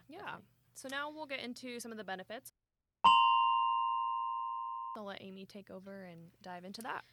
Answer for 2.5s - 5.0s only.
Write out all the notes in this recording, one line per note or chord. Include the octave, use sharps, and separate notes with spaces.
A#5 C6 F7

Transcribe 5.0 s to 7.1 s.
I'll let Amy take over and dive into that.